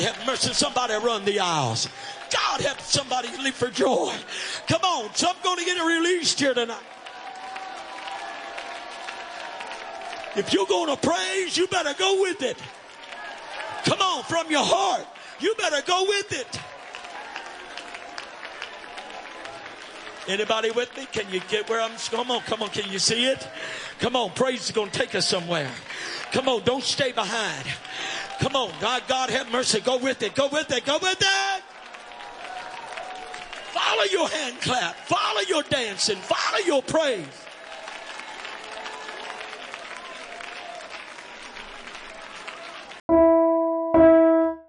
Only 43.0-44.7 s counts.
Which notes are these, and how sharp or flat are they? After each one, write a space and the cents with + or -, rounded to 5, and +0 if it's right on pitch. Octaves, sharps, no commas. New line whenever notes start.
E4 -5
E4 -20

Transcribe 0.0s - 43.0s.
have mercy. Somebody run the aisles. God help somebody leap for joy. Come on, so I'm going to get released here tonight. If you're going to praise, you better go with it. Come on, from your heart. You better go with it. Anybody with me? Can you get where I'm? Come on, come on. Can you see it? Come on. Praise is going to take us somewhere. Come on. Don't stay behind. Come on. God, God have mercy. Go with it. Go with it. Go with it. Follow your hand clap. Follow your dancing. Follow your praise.